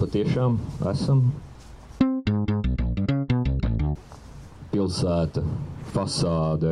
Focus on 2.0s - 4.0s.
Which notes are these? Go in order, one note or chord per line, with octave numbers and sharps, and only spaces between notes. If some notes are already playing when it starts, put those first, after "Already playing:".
C4
G#2
G#2
B1
A#1
G2
C#3
B2
C2
A1
D2